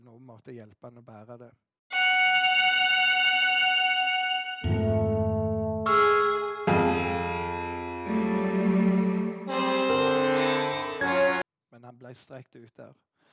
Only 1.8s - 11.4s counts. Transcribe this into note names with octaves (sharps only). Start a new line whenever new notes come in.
F#5 F7
F2 G#2 D#3 A3
G#4 C#6 E6 F6
F2 G#4 F5
F#3 G3 A3
G3 C4 G#4 C5
D3 A#4
D#4 E4
F#3 C#4 F4 F#4 G#6